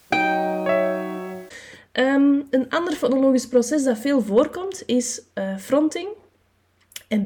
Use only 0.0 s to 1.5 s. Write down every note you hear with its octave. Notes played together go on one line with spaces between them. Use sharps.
F#3 D#4 G5
C#5 E5